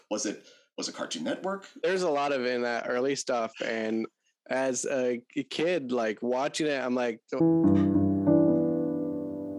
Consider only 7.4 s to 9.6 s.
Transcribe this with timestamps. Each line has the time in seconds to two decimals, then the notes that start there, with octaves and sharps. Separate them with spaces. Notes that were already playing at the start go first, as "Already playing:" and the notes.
Already playing: E3
7.64 G2
7.95 G2
8.27 E3 D4
8.48 B3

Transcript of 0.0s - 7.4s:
Was it was it Cartoon Network? There's a lot of in that early stuff, and as a kid, like watching it, I'm like,